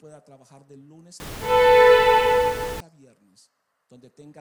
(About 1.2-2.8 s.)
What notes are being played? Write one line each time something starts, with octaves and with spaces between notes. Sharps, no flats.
A4 B4